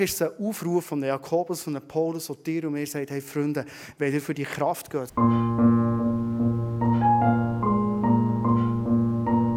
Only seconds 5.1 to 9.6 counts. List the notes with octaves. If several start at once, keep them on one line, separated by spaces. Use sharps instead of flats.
A#2 C6
A#2
A#2
A#2
A#2 A#5
G#5
A#2 F5
G#3 C6
A#2 A#5
A#2 C6
A#2
A#2 A#5